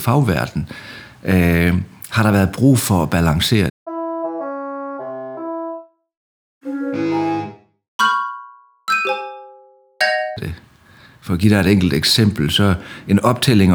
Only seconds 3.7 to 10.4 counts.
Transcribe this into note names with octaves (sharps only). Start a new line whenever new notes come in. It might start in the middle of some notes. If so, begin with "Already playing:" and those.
E4
E3
C#4
C3
E4
C#4 D4 C5
B4 C#5
G#2 D#3 E4 G#4
G4 E5 G#5 A#5
B5 C#6 F6 G6 F#7
E6 G6 D#7
G4 C5 G#5
D#5 F#5 G6 G#6 A#6 F7